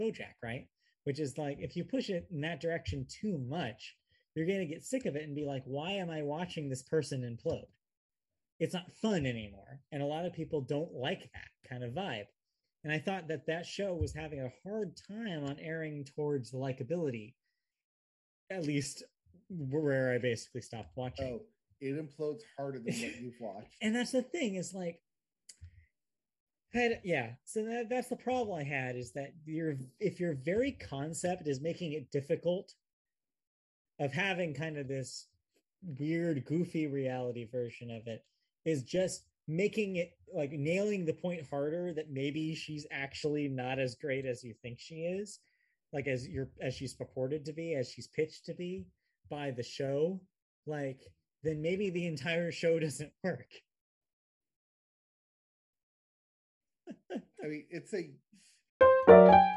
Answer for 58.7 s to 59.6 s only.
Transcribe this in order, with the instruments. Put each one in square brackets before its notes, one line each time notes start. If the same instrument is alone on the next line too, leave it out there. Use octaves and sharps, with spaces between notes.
[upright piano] C5
F#3 A#4 D5 E5
G5 G#5